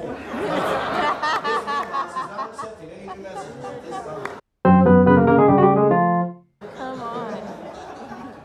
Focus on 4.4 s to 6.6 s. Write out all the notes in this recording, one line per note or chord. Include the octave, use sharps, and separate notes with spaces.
F#2 C4 C5
F#2 B3 B4
C#3 B3 B4
A#3 A#4
C#3 A#3 A#4
G#3 G#4
C#3 G3 G4
F#4
G3 G4
A3
G#3 G#4
F3 F4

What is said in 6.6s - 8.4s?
Come on.